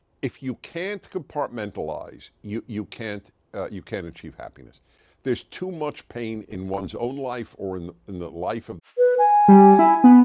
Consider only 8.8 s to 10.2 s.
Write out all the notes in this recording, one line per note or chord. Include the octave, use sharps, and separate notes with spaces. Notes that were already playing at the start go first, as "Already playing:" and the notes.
B4
G#5
G3
E4
B3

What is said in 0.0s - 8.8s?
If you can't compartmentalize, you, you can't uh, you can't achieve happiness. There's too much pain in one's own life or in the, in the life of